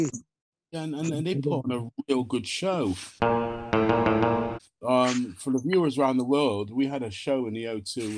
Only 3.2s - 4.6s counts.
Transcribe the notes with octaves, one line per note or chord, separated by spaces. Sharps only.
A#2
A2
A#2
A2
A#2